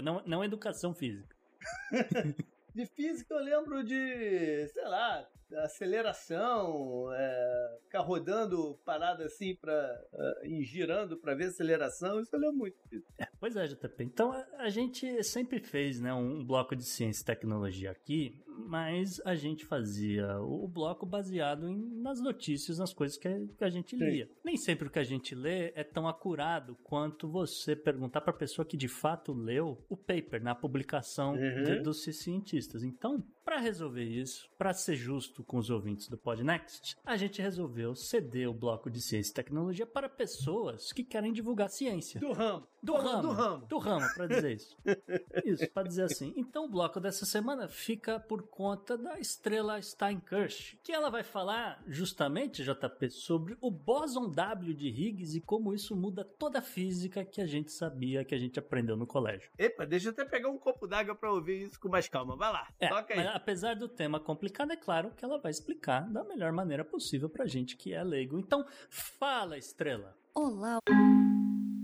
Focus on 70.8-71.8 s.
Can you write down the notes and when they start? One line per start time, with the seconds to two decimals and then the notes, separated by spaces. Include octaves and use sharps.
70.87 G#3 C4 G#4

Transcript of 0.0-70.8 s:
não, não educação física. De física eu lembro de, sei lá, aceleração, é, ficar rodando parada assim para e girando para ver aceleração, isso eu muito. É, pois é, JP. Então a, a, gente sempre fez né, um bloco de ciência e tecnologia aqui, mas a gente fazia o, o bloco baseado em, nas notícias, nas coisas que a, que a gente lia. Sim. Nem sempre o que a gente lê é tão acurado quanto você perguntar para a pessoa que de fato leu o paper na publicação uhum. de, dos cientistas. Então, para resolver isso, para ser justo com os ouvintes do Podnext, a gente resolveu ceder o bloco de ciência e tecnologia para pessoas que querem divulgar ciência. Do ramo. Do ramo. Do ramo. Do ramo, para dizer isso. isso, para dizer assim. Então, o bloco dessa semana fica por conta da estrela Steinkirch, que ela vai falar justamente, JP, sobre o bóson W de Higgs e como isso muda toda a física que a gente sabia, que a gente aprendeu no colégio. Epa, deixa eu até pegar um copo d'água para ouvir isso com mais calma. Vai lá, é, toca aí. Apesar do tema complicado, é claro que ela vai explicar da melhor maneira possível pra gente que é leigo. Então, fala, Estrela! Olá,